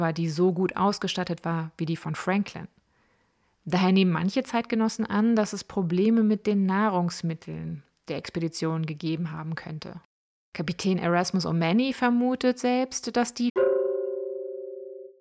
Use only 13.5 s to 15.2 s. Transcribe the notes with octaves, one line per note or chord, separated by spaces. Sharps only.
F#4 G4 C5 C#5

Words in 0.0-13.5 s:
war, die so gut ausgestattet war wie die von Franklin. Daher nehmen manche Zeitgenossen an, dass es Probleme mit den Nahrungsmitteln der Expedition gegeben haben könnte. Kapitän Erasmus O'Many vermutet selbst, dass die